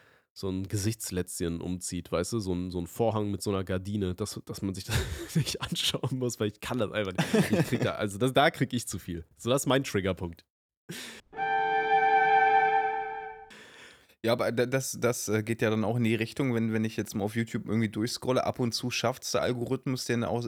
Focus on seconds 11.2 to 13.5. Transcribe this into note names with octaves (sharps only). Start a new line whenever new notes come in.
A4 G5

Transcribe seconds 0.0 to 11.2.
so ein Gesichtslätzchen umzieht, weißt du, so ein, so ein Vorhang mit so einer Gardine, dass, dass man sich das nicht anschauen muss, weil ich kann das einfach nicht. Ich krieg da, also das, da krieg ich zu viel. So, das ist mein Triggerpunkt.